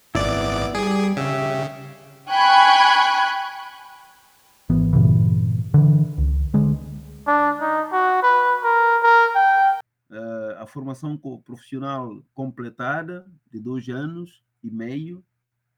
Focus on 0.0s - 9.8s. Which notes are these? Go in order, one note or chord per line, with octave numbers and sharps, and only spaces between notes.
G#1 B3 E4 D5
G3 G#4 D5
C#3 G4 E5
G5 G#5 B5 C#6 F#6 G#6
G#1 E3 B3
G2 A#2 C#3 E3
D3 E3
C#2
D3 G#3
D4
D#4
F#4
B4
A#4
A#4
G5